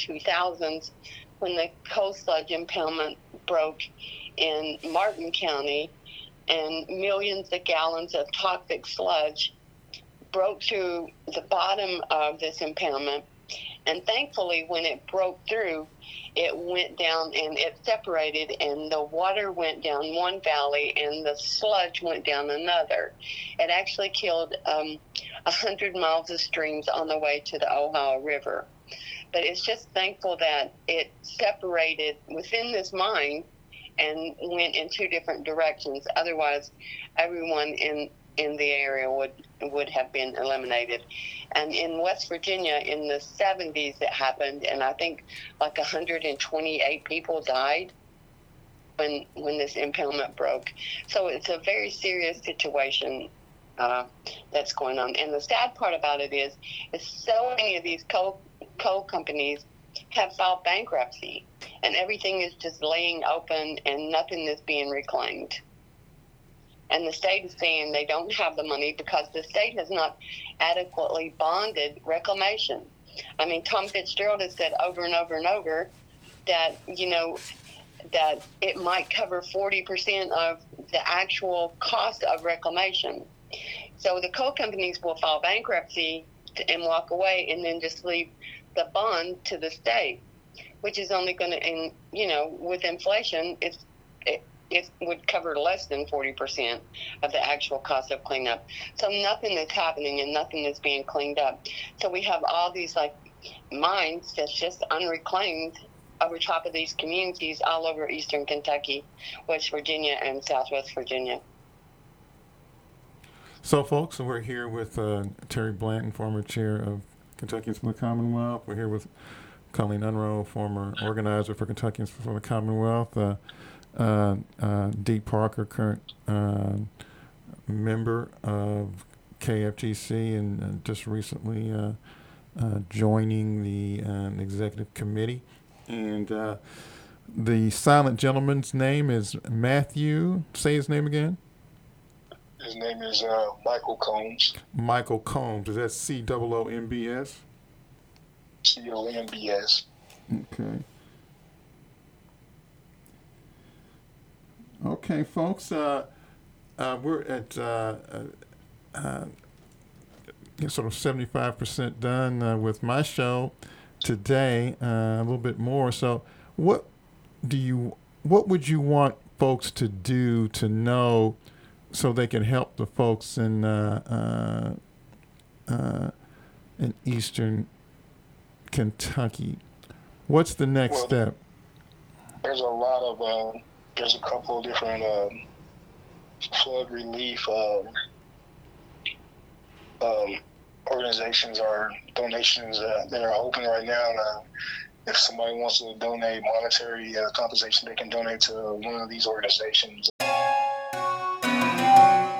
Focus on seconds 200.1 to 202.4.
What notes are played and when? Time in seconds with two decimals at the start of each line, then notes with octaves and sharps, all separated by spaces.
200.20 C#5 F5 G#5 A5
200.93 F#4
201.43 E3 B3 C#4
201.61 F3
201.78 C4 D4
201.96 F#3